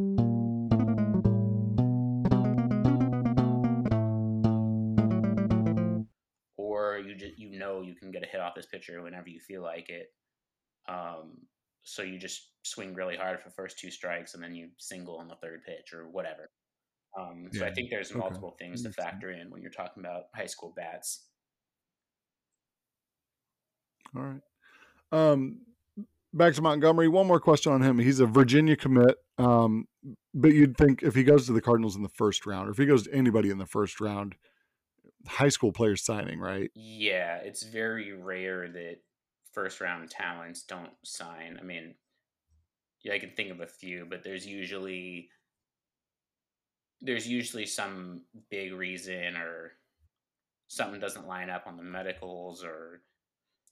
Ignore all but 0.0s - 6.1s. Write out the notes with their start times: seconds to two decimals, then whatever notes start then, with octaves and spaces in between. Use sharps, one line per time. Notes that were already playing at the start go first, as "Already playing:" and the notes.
Already playing: G3
0.18 A#2
0.71 A2 A#3
0.79 B3
0.88 A#3
0.98 G#3
1.14 F#3
1.25 A2 G3
1.78 B2
2.25 F#3
2.31 B2 G3
2.44 G#3
2.58 A#3
2.71 G#3
2.84 B2 C#4
3.00 C4
3.13 B3
3.25 A#3
3.37 B2 A3
3.64 A#3
3.85 G#3
3.91 A2 A3
4.44 A2
4.98 A2 G#3
5.11 F#3
5.24 G3
5.37 G3
5.50 A2 F#3
5.66 E3
5.77 F3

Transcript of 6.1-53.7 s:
or you just you know you can get a hit off this pitcher whenever you feel like it. Um, so you just swing really hard for first two strikes and then you single on the third pitch or whatever. Um, so I think there's multiple okay. things to factor in when you're talking about high school bats. All right. Um, back to Montgomery. One more question on him. He's a Virginia commit, um, but you'd think if he goes to the Cardinals in the first round, or if he goes to anybody in the first round, high school players signing, right? Yeah, it's very rare that first round talents don't sign. I mean, yeah, I can think of a few, but there's usually there's usually some big reason or something doesn't line up on the medicals or